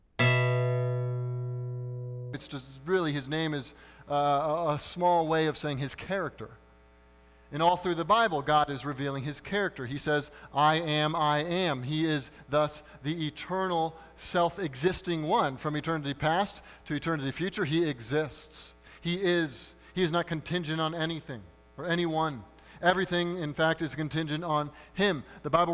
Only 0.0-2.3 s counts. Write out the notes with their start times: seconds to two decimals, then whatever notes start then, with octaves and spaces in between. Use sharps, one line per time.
0.19 B2 E5